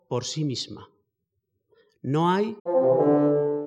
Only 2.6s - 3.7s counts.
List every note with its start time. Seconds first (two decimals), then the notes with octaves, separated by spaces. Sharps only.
2.66 F3
2.74 C4
2.82 C3
2.91 E3
2.99 D3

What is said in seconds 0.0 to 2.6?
por sí misma. No hay,